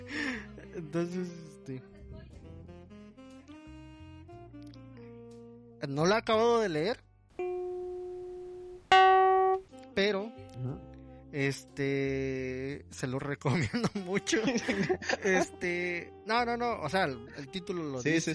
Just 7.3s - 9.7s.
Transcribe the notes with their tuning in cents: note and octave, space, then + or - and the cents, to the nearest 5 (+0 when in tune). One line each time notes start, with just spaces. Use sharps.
F#4 -40
F#4 +40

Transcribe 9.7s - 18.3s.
pero este se lo recomiendo mucho. este, no, no, no, o sea, el, el título lo Sí, dice.